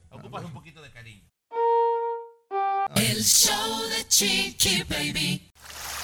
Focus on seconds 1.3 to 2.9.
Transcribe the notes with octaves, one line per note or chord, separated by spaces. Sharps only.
A#4
G4